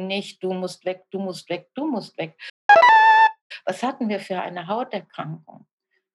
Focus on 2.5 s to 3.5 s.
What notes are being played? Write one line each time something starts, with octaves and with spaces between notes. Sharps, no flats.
G#5
E5
B5
A5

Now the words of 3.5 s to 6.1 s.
Was hatten wir für eine Hauterkrankung?